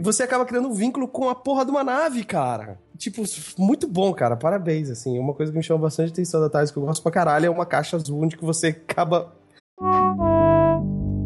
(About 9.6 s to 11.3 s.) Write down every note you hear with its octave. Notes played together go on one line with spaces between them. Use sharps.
G2 F#4
G3
G1 E4
D3
G2
G3
G1